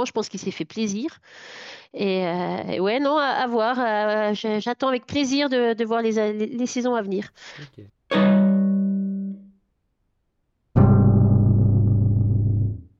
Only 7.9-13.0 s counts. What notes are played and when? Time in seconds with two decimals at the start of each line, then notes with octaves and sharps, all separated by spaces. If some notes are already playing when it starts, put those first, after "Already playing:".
8.11 G3 D#4 B4 C#5
10.76 E1 G#2 C3 G3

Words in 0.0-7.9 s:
Je pense qu'il s'est fait plaisir. Et, euh, et ouais, non, à, à voir. Euh, je- J'attends avec plaisir de, de voir les, les, les saisons à venir.